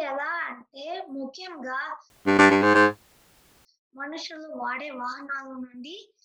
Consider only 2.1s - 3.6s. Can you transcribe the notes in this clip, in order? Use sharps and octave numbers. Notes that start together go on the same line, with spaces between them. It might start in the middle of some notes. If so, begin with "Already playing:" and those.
G2
G2
G2
G#2
G#2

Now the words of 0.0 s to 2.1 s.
ఎలా అంటే ముఖ్యంగా